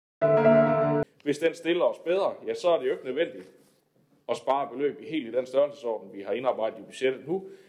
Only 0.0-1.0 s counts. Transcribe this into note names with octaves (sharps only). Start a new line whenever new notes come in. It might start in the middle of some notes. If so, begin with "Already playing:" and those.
D3 E5
A#3
E5
D3
D3
D3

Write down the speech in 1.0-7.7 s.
hvis den stiller os bedre, ja, så er det jo ikke nødvendigt at spare beløb i helt i den størrelsesorden, vi har indarbejdet i budgettet nu.